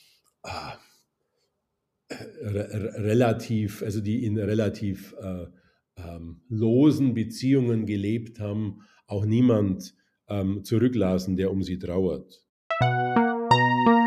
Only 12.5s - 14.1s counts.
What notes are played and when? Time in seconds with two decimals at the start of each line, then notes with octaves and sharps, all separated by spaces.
12.70 E5
12.81 B2 F#5
13.16 A#3
13.51 B2 A#5
13.86 A#3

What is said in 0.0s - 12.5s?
äh, relativ, also die in relativ äh, ähm, losen Beziehungen gelebt haben, auch niemand ähm, zurücklassen, der um sie trauert.